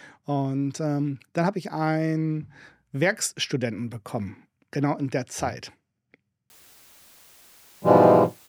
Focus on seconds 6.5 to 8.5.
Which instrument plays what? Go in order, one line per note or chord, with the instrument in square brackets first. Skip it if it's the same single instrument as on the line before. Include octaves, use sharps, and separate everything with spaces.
[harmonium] G#2 B2 E3 F3 G3 G#3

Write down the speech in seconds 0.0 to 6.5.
Und ähm, dann habe ich einen Werkstudenten bekommen, genau in der Zeit.